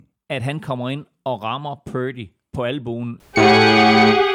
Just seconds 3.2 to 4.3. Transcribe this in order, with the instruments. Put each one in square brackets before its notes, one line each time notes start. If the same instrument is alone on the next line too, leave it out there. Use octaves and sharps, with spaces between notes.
[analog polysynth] A2 C#7 [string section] G4 G#4 F#5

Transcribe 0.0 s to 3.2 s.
at han kommer ind og rammer Purdy på albuen,